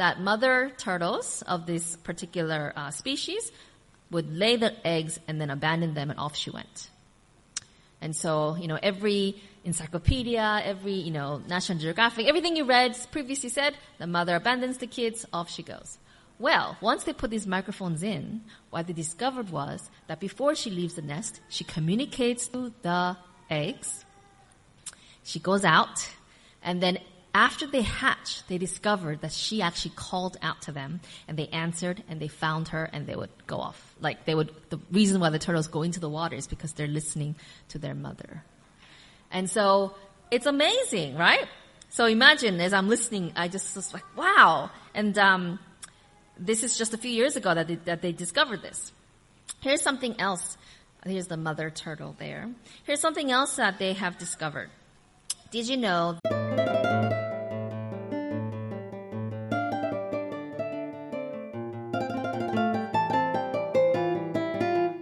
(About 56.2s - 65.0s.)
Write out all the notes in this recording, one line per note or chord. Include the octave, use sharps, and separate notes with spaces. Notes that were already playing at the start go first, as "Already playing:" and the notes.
E5
A2 D5
C4
E5
F5
G3 E5
F5
A2
F5
A2 E5
G3
A2
A2
G3
D4
A2
A2
G3
G3
A2
A2
D4 F5
G3 G5
E5
G3 D5
D4 D5
D3 D5
D3
E5
D4
D3
C4 D5
A3
A#2
A#2
C4 F5
G5
F5
C4 G5
F5
A#2 G5
F5
G5
A3 F5
G3 G5
E3 A5
G5
C4 A5
G3 G5
E3 D5
E3 C5
E3 F4
G3
G3 E4
G3
F4
E3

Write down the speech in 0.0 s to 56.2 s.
that mother turtles of this particular uh, species would lay their eggs and then abandon them and off she went. And so, you know, every encyclopedia, every, you know, National Geographic, everything you read previously said, the mother abandons the kids, off she goes. Well, once they put these microphones in, what they discovered was that before she leaves the nest, she communicates to the eggs. She goes out, and then after they hatch, they discovered that she actually called out to them and they answered and they found her and they would go off. Like they would, the reason why the turtles go into the water is because they're listening to their mother. And so it's amazing, right? So imagine as I'm listening, I just was like, wow. And, um, this is just a few years ago that they, that they discovered this. Here's something else. Here's the mother turtle there. Here's something else that they have discovered. Did you know